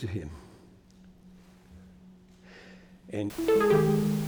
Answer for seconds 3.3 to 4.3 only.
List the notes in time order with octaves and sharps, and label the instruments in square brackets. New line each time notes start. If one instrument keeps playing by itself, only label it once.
[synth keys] E4
[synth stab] A4
[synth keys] G#3
[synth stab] G#4
[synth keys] D#3 [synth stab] G4
[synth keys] G#3
D#3